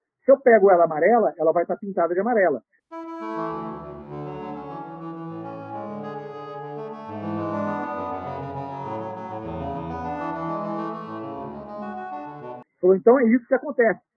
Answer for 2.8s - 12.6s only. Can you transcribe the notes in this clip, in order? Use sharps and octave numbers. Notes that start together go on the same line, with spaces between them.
E4
E4
A3
E3
D2
D2
D2
D2
D3
F#3
D3
C#4
E3
E3
E3
E3
A2
C#4
A2
G#3
D3
G#4
G#4
D3
D3
D3
A3
A3
G#2
E3
G#3
D4
B3
B3
F#2
F#2
C#3
C#3
C#3
F#3
A2
F#3
F#3
A2
E2
C#3
E2
B3
D4
E3
E3
G#3
E3
A3
A3
A2
C#3
D2
G#3
G#3
F#4
F#4
D4
D3
B2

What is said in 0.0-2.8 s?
Se eu pego ela amarela, ela vai estar tá pintada de amarela.